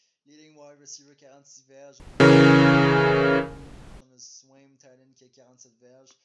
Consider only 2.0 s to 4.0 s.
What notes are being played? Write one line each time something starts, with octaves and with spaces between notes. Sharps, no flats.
C#3 E3 C#4 A#4